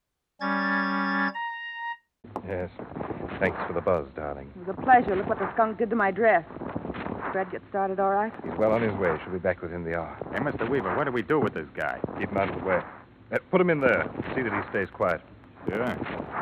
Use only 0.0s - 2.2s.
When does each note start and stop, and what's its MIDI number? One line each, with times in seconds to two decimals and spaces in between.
0.41 1.28 55
0.41 1.28 61
0.41 1.28 92
0.41 1.28 93
1.34 1.91 82